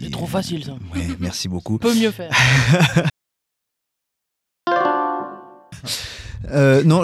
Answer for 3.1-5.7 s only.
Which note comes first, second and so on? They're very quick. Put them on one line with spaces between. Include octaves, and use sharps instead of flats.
F4 C5 D5 F#4 D4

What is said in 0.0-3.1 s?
C'est trop facile, ça. Ouais, merci beaucoup. Peut mieux faire.